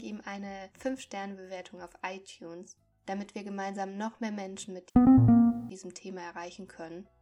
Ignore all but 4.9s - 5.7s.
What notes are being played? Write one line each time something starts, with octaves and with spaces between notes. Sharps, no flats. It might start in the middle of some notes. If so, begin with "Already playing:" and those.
B3
C4
A#2
A#3